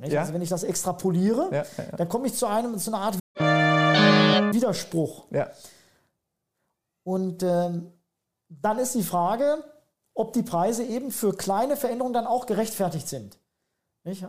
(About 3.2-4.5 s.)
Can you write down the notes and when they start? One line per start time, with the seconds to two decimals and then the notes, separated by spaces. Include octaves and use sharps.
3.40 D#3 D5 F5
3.95 G#3 C#5 F#5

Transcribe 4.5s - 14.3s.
Widerspruch. Und ähm, dann ist die Frage, ob die Preise eben für kleine Veränderungen dann auch gerechtfertigt sind. Nicht?